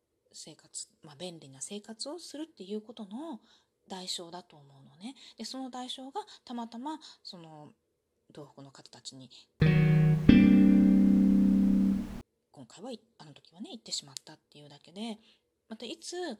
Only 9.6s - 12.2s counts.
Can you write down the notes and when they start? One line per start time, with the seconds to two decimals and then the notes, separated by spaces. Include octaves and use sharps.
9.62 D#3 F#3
10.29 G3 A#3 C4 D4